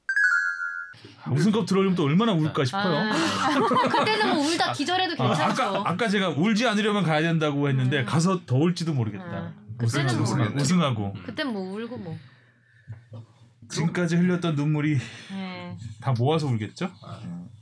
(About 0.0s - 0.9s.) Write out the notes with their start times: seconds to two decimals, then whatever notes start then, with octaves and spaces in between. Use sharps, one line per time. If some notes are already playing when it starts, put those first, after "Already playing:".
0.09 G6
0.16 G#6
0.24 F#6
0.31 F6